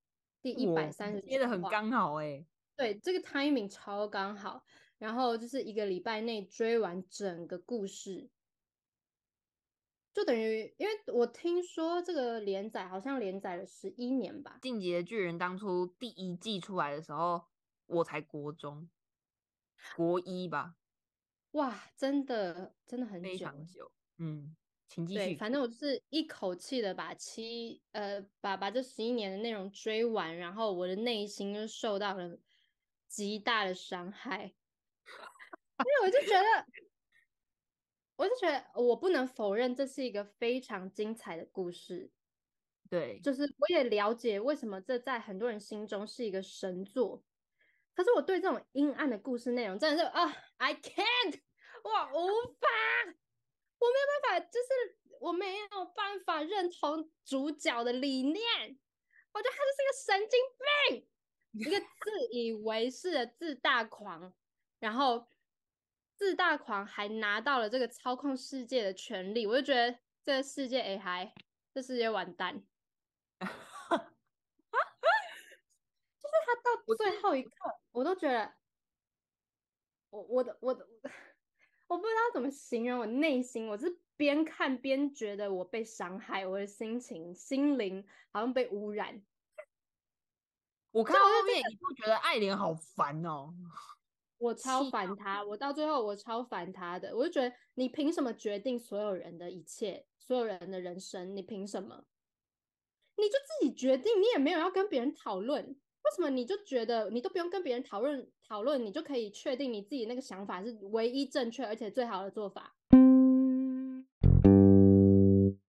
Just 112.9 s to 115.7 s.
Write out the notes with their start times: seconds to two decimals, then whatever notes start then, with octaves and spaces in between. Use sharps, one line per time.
112.93 C4
114.24 F1
114.45 G2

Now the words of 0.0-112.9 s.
第一百三十接的很刚好哎，对，这个 timing 超刚好，然后就是一个礼拜内追完整个故事，就等于因为我听说这个连载好像连载了十一年吧，《进击的巨人》当初第一季出来的时候，我才国中。国一吧，哇，真的真的很非常久，嗯，对，请。继续。反正我就是一口气的把七呃把把这十一年的内容追完，然后我的内心就受到了极大的伤害，因为我就觉得，我就觉得我不能否认这是一个非常精彩的故事，对，就是我也了解为什么这在很多人心中是一个神作，可是我对这种阴暗的故事内容真的是啊，I can't，我无法，我没有办法，就是我没有办法认同主角的理念，我觉得他就是个神经病，一个自以为是的自大狂，然后自大狂还拿到了这个操控世界的权利，我就觉得这个世界哎嗨，这世界完蛋。就是他到最后一刻，我都觉得，我我的我的我不知道怎么形容我内心，我是边看边觉得我被伤害，我的心情心灵好像被污染。我看到后面一度觉得爱莲好烦哦，我超烦他，我到最后我超烦他的，我就觉得你凭什么决定所有人的一切，所有人的人生？你凭什么？你就自己决定，你也没有要跟别人讨论，为什么你就觉得你都不用跟别人讨论讨论，你就可以确定你自己那个想法是唯一正确而且最好的做法？